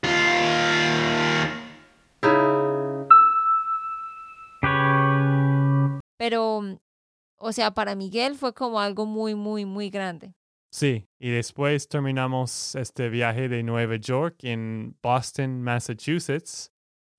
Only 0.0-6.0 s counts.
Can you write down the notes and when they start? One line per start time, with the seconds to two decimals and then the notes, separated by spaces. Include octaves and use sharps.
0.04 D#2 F4
2.23 C#3 D#4 E4
3.10 E6
4.63 C#3 G4 B4 C#5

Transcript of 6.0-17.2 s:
pero o sea, para Miguel fue como algo muy, muy, muy grande. Sí, y después terminamos este viaje de Nueva York en Boston, Massachusetts,